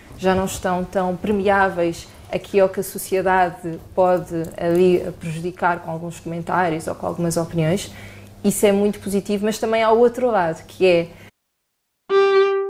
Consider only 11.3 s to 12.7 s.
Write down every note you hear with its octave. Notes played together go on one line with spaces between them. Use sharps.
G4